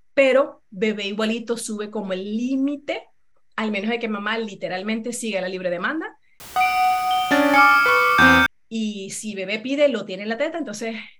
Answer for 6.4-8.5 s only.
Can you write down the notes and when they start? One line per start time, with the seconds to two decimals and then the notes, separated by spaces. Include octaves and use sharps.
6.56 F#5 D#6 D7
7.11 G7
7.31 C#4 D4 A6
7.54 G#5 D6 F6 C#7
7.86 B4 C#6
8.18 E2 C4 G6